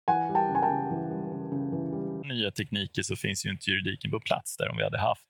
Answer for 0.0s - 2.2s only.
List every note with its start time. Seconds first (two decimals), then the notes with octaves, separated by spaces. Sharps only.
0.08 E3 F#5 G#5
0.29 G3
0.35 G5 A5
0.49 C#3
0.55 G#5
0.62 G5 A5
0.69 C#3
0.91 E3
1.11 G3
1.31 C#3
1.52 C#3
1.72 E3
1.92 G3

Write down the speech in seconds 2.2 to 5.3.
nya tekniker så finns ju inte juridiken på plats där. Om vi hade haft